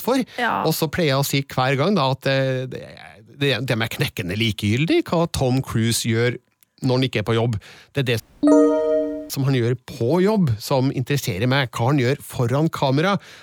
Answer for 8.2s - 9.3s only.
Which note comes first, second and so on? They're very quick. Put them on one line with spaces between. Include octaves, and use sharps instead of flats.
D4 D#5 A#4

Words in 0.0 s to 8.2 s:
for. Ja. Og så pleier jeg å si hver gang da at det, det, det, det er knekkende likegyldig hva Tom Cruise gjør når han ikke er på jobb. Det er det